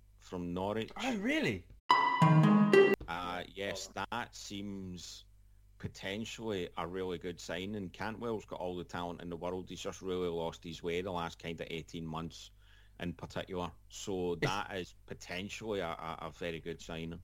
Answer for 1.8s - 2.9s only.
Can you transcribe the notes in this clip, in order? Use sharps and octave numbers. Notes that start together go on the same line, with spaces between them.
B5
D#3
G#3
G4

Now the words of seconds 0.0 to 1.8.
from Norwich. Oh, really?